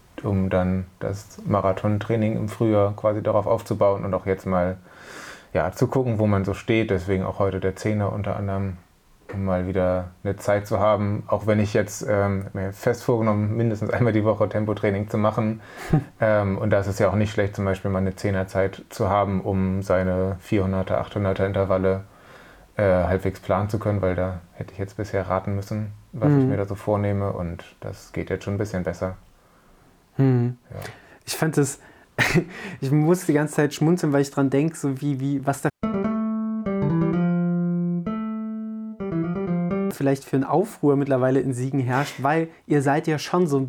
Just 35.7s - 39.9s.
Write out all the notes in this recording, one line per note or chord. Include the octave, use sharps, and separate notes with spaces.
A3
G3
A3
G3
D3
E3
G3
F3
A3
G3
E3
F3
G3
F3
G3